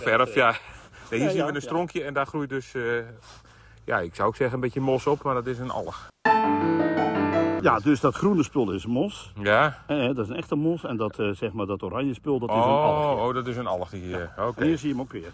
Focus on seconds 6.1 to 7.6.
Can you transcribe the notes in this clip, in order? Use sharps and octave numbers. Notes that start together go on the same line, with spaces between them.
A3 A5
G2
E3
D#4
A3 F#5
G2
E3 E5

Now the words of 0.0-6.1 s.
zag verf, ja. Nee, hier Ja, zien we een stronkje en daar groeit dus, eh, ja, ik zou ook zeggen een beetje mos op, maar dat is een alg.